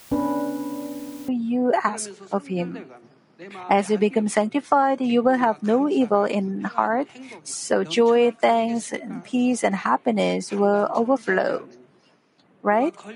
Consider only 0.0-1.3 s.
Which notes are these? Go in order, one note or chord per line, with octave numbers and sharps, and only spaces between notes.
B3 C#4 D4 B4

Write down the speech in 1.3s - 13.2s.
you ask of Him. As you become sanctified, you will have no evil in heart, so joy, thanks, and peace and happiness will overflow. right?